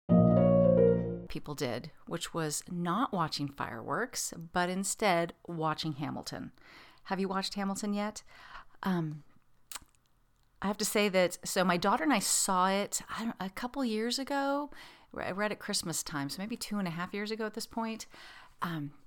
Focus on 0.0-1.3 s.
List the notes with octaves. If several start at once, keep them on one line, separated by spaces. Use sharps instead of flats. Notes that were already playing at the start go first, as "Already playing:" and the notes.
A#1 A#2 F3 A#3 D#5
D#5
C#5
C5
A#4